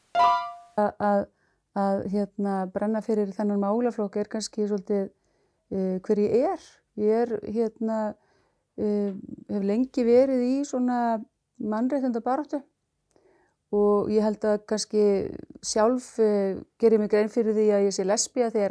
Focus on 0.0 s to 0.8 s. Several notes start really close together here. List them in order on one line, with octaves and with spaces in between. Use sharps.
F5 B5 D6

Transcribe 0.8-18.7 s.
að, að, að hérna, brenna fyrir þennan málaflokk er kannski svolítið uh, hver ég er. Ég er hérna, uh, hef lengi verið í svona mannréttenda baráttu og ég held að kannski sjálf uh, gerir mig grein fyrir því að ég sé lesbija þegar ég